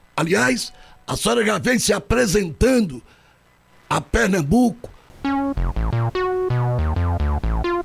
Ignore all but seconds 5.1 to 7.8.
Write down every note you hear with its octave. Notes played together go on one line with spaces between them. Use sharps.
C#4
F1
A1
A#2
F#4
B2
D#2
F2
D2
A1
F4